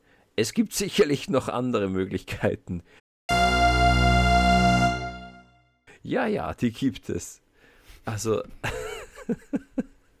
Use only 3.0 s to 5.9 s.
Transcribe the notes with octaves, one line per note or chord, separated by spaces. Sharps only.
B1 F5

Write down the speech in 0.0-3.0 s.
Es gibt sicherlich noch andere Möglichkeiten.